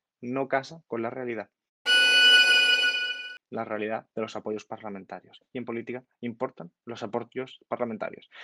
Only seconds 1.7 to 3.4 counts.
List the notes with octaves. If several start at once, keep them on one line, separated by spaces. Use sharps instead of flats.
F#6 D#7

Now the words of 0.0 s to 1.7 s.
no casa con la realidad